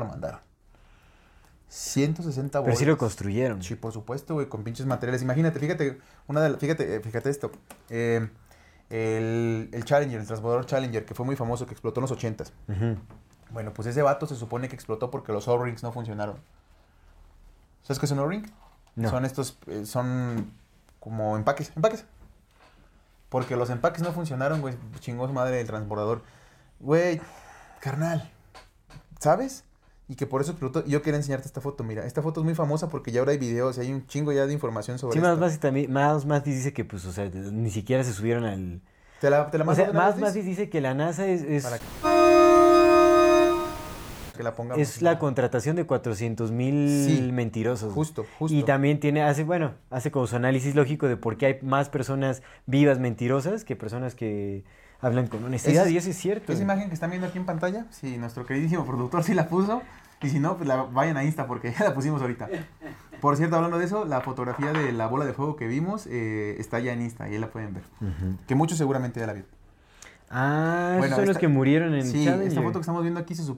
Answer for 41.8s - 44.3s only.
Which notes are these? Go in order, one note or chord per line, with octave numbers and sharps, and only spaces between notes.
D#4 F4 D#6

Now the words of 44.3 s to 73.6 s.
que la, es la contratación de 400 mil mentirosos. Justo, justo. Y también tiene, hace, bueno, hace como su análisis lógico de por qué hay más personas vivas mentirosas que personas que hablan con honestidad, y eso es cierto. Esa imagen que están viendo aquí en pantalla, si nuestro queridísimo productor sí la puso, y si no, pues la, vayan a Insta porque ya la pusimos ahorita. Por cierto, hablando de eso, la fotografía de la bola de fuego que vimos eh, está ya en Insta y ahí la pueden ver. Que muchos seguramente ya la vieron. Ah, bueno, son los que murieron en Sí, esta foto que estamos viendo aquí, se